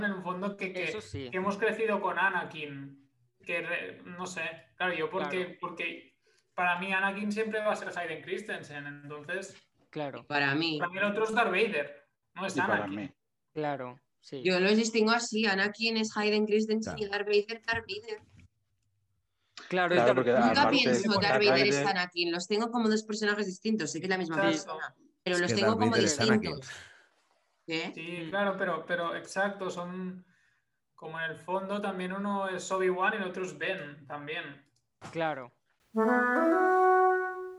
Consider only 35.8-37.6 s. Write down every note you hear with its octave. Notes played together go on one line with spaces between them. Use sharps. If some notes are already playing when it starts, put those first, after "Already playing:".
A3
B3
E4
F#4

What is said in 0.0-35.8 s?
En el fondo que, que, sí. que hemos crecido con Anakin, que re- no sé, claro, yo porque, Claro. porque para mí Anakin siempre va a ser Hayden Christensen, entonces... Claro. Para mí. Para mí el otro es Darth Vader, no es Y para Anakin. mí. Claro, sí. Yo los distingo así. Anakin es Hayden Christensen Claro. y Darth Vader, Darth Vader. Claro, Claro, es porque Nunca aparte, pienso Darth Vader es Anakin. Los tengo como dos personajes distintos. Sé que es la misma persona. Pero Es los tengo Darth como Vader distintos. ¿Qué? Sí, claro, pero, pero exacto, son como en el fondo también uno es Obi-Wan y el otro es Ben también. Claro.